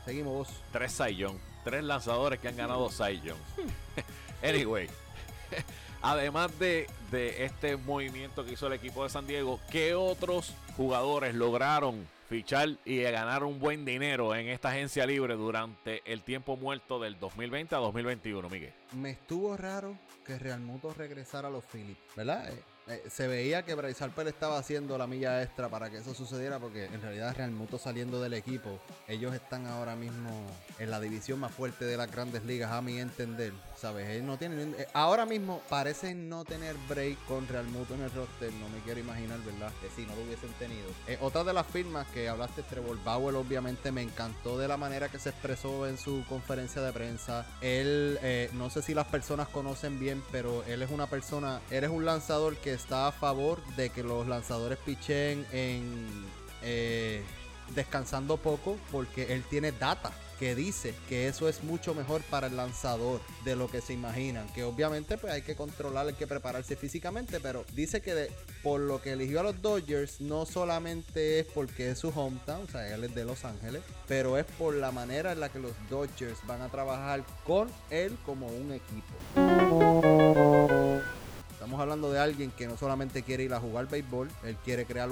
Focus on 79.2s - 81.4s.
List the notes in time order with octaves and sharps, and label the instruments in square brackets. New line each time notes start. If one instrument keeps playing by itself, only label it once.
[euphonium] F#3 [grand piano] C#4
[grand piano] F4
F#4
[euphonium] E3
[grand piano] G#4
[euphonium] D#3 [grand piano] C#5
[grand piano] C#5
[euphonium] D3 [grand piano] C5
[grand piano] C5
[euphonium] C#3 [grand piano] B4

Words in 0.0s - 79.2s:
Seguimos vos. Tres Cy Tres lanzadores que han ganado Cy anyway. Además de, este movimiento que hizo el equipo de San Diego, ¿qué otros jugadores lograron fichar y ganar un buen dinero en esta agencia libre durante el tiempo muerto del 2020 a 2021, Miguel? Me estuvo raro que Real Muto regresara a los Phillips, ¿verdad? Eh, se veía que Bryce Harper estaba haciendo la milla extra para que eso sucediera porque en realidad Real Muto saliendo del equipo, ellos están ahora mismo en la división más fuerte de las grandes ligas a mi entender, ¿sabes? Él no tiene eh, ahora mismo parecen no tener break con Real Muto en el roster, no me quiero imaginar, ¿verdad? Que si no lo hubiesen tenido. Eh, otra de las firmas que hablaste Trevor Bauer obviamente me encantó de la manera que se expresó en su conferencia de prensa. Él no sé si las personas conocen bien, pero él es una persona, él es un lanzador que está a favor de que los lanzadores pichen en eh, descansando poco porque él tiene data que dice que eso es mucho mejor para el lanzador de lo que se imaginan. Que obviamente pues hay que controlar, hay que prepararse físicamente, pero dice que por lo que eligió a los Dodgers no solamente es porque es su hometown, o sea, él es de Los Ángeles, pero es por la manera en la que los Dodgers van a trabajar con él como un equipo.